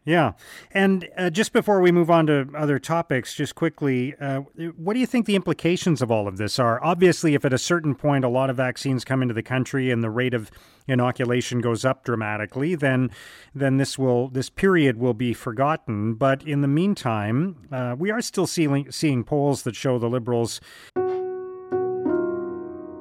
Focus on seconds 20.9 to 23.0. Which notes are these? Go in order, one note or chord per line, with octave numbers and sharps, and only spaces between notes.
F#4
F#4
D#4
F4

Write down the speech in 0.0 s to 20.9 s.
Yeah. And uh, just before we move on to other topics, just quickly, uh, what do you think the implications of all of this are? Obviously, if at a certain point a lot of vaccines come into the country and the rate of inoculation goes up dramatically, then then this will this period will be forgotten. But in the meantime, uh, we are still seeing seeing polls that show the Liberals.